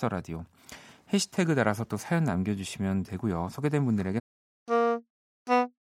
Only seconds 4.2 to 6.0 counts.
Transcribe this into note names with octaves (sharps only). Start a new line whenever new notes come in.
A#3
B3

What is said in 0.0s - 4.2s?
the Radio. 해시태그 달아서 또 사연 남겨주시면 되고요. 소개된 분들에게